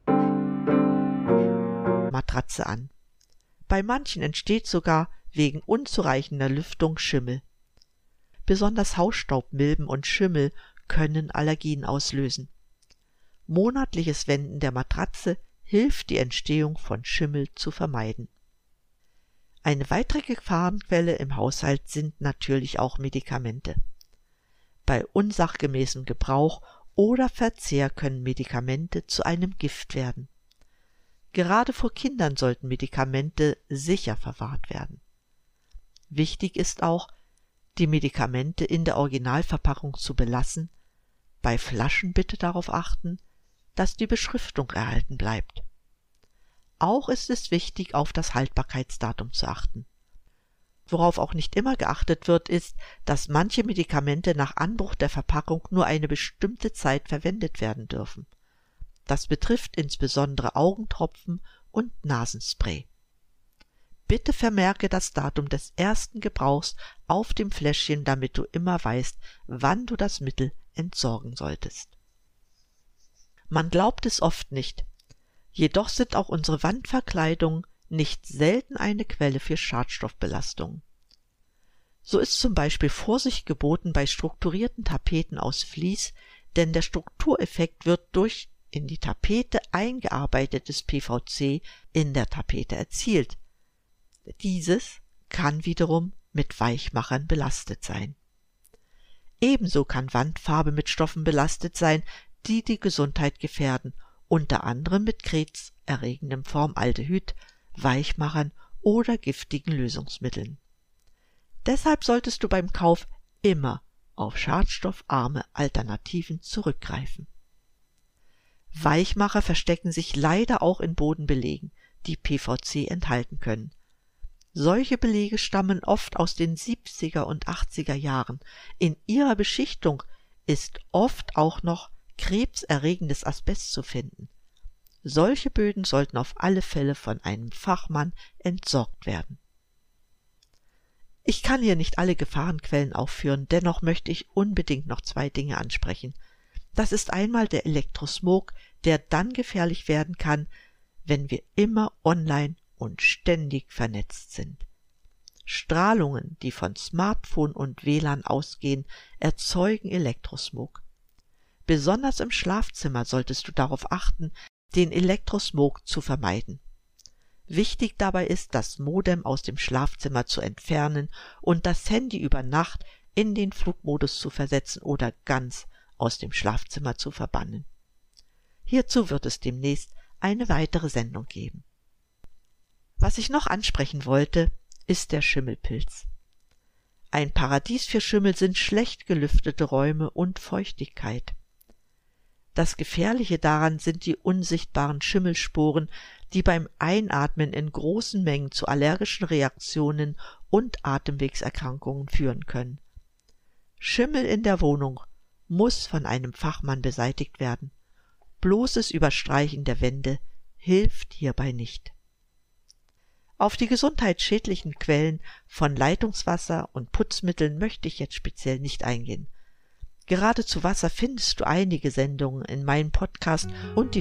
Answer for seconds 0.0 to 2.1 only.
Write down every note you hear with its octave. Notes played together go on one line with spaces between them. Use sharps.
D3 G3 C4
D3 G3 C4
A#2 F#3 A#3
A#2 F#3 A#3